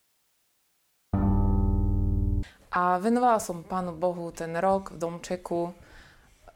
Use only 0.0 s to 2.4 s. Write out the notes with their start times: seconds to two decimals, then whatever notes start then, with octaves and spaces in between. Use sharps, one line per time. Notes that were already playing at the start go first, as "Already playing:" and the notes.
1.14 D#1 G2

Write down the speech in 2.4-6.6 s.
a venovala som Pánu Bohu ten rok v domčeku